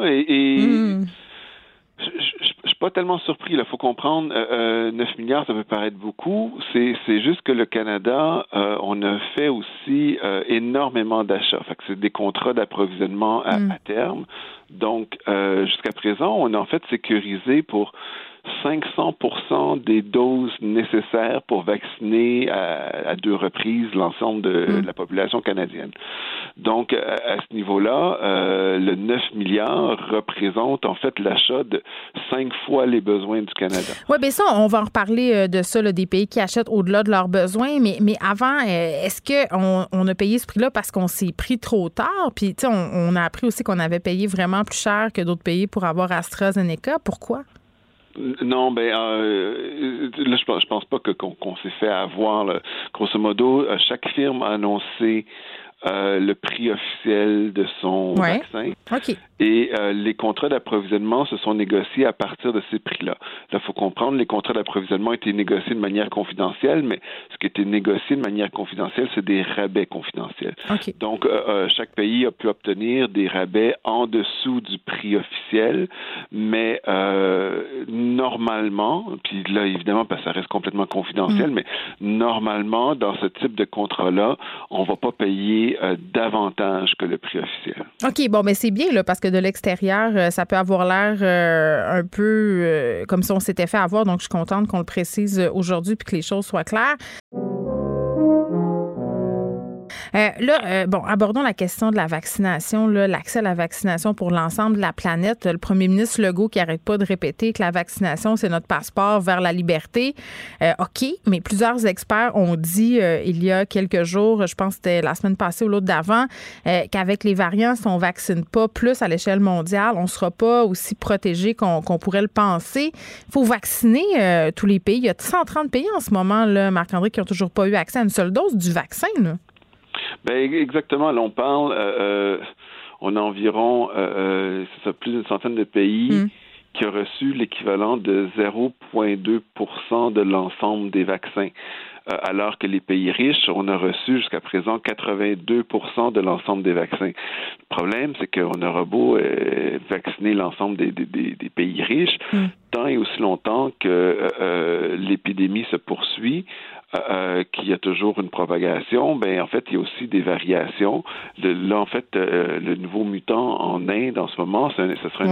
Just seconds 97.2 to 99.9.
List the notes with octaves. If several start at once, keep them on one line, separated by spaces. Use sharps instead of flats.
C#3 F#3 G3 B3
C#2 C5
D#4
F3 G#4
C#2 B2 F#3